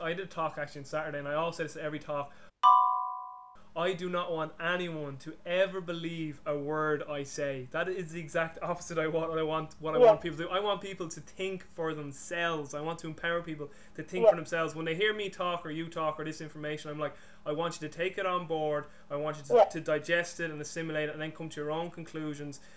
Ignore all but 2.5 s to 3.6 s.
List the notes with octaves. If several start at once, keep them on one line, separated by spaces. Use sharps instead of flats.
F#5 B5 C6 D6